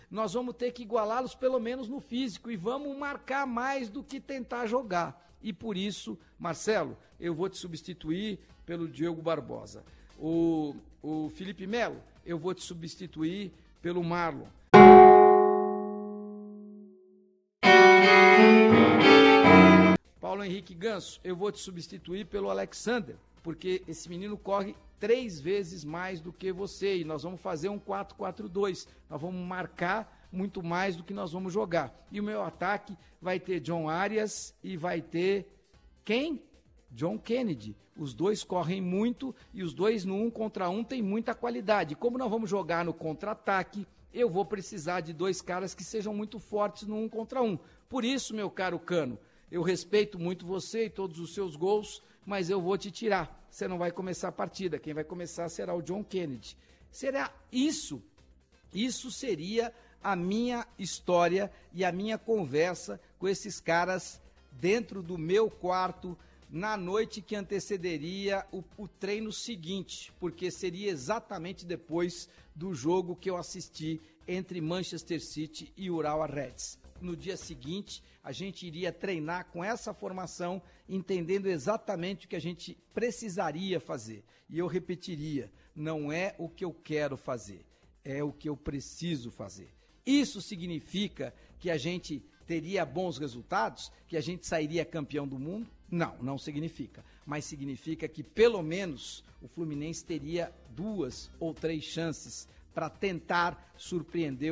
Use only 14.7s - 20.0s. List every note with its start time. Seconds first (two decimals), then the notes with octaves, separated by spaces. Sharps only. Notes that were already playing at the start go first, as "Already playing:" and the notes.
14.74 G#3 F#4
17.63 G3 F#4
18.00 G3 F#4 G#4
18.36 A3
18.70 G2 A#2 D#3
19.00 C#4 G4 A4
19.43 F#2 D#3 E4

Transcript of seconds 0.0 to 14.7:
Nós vamos ter que igualá-los pelo menos no físico e vamos marcar mais do que tentar jogar e por isso, Marcelo, eu vou te substituir pelo Diego Barbosa. O, o Felipe Melo, eu vou te substituir pelo Marlon.